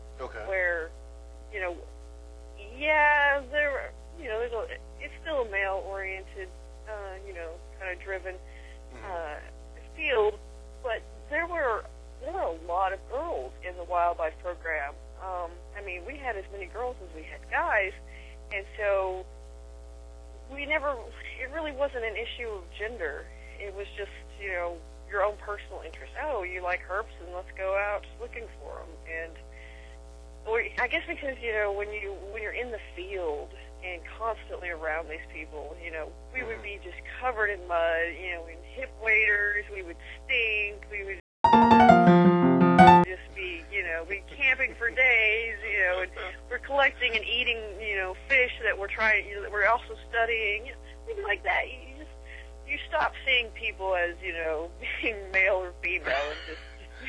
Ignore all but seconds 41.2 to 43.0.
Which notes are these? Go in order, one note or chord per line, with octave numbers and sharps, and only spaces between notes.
A#5
A#3 A5
A#5
A#3 A5
F#5
F3 F5
F3
F3
C3
F3
F3 F#5
A5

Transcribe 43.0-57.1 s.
just be, you know, be camping for days, you know, and we're collecting and eating, you know, fish that we're trying, you know, that we're also studying, you know, things like that. You you just you stop seeing people as, you know, being male or female and just